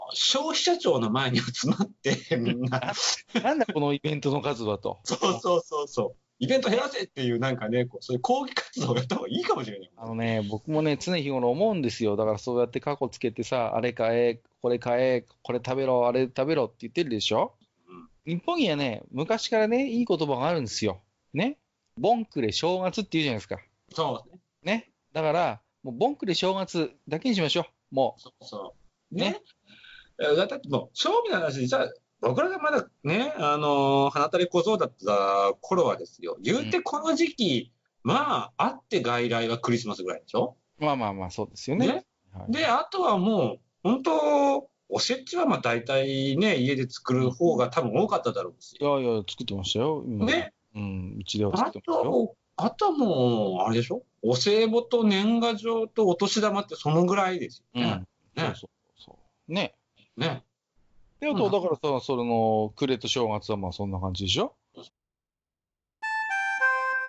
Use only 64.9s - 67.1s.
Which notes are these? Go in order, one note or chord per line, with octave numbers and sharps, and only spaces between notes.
A5
G5
C5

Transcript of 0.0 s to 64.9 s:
消費者庁の前に集まって、みんな、なんだこのイベントの数はと。そうそうそうそう。イベント減らせっていう、なんかね、こうそういう抗議活動をやった方がいいかもしれない。あのね、僕もね、常日頃思うんですよ。だからそうやって過去つけてさ、あれ買え、これ買え、これ食べろ、あれ食べろって言ってるでしょ？うん日本にはね、昔からね、いい言葉があるんですよ。ね。ボンクレ正月って言うじゃないですか。そうですね。ね。だから、もう、ボンクで正月だけにしましょう。もそうそう。ね。えだってもう、正味の話、じゃあ、僕らがまだね、あのー、花垂れ小僧だった頃はですよ。言うてこの時期、まあ、あって外来はクリスマスぐらいでしょ？う。まあまあまあ、そうですよね。ねはい、で、あとはもう、本当、おせちはまあ大体ね、家で作る方が多分多かっただろうし。いやいや、作ってましたよ。今ね。うん、うちでは作あってましたよ。と、あとはもう、あれでしょ？お歳暮と年賀状とお年玉ってそのぐらいですよね。うん。そうね。そうそう。ね。ね。で、あと、だからさ、それの、暮れと正月はまあそんな感じでしょ？